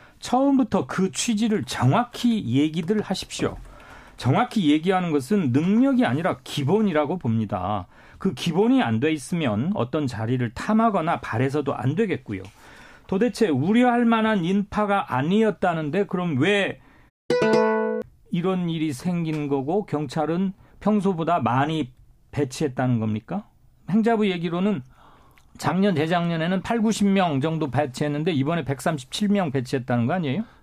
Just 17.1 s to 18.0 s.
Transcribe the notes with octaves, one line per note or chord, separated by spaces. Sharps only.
B4
A3
B4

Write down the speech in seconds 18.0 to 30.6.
이런 일이 생긴 거고 경찰은 평소보다 많이 배치했다는 겁니까? 행자부 얘기로는 작년 재작년에는 8, 90명 정도 배치했는데 이번에 137명 배치했다는 거 아니에요?